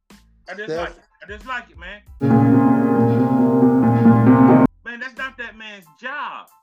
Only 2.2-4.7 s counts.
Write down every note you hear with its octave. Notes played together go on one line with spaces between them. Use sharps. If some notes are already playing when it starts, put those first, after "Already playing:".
Already playing: A#2 C#3
A#2 C#3
C3
A#2
C3
C3
C3
A#2
A#2
C3
C3 D#3